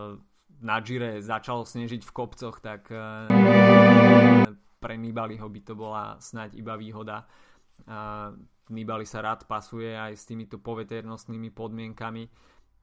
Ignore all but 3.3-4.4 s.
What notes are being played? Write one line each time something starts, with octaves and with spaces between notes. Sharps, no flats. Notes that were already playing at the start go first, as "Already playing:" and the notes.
Already playing: A#2 G3 B3
D5